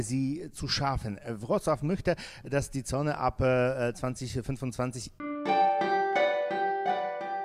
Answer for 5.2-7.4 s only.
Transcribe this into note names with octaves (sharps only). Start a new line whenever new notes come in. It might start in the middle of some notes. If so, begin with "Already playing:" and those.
Already playing: D4
A4 D5 G5
G4
B4 D5 F#5
G4
B4 D5 F#5
G4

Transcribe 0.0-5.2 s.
sie zu schaffen. Wrocław möchte, dass die Zone ab 2025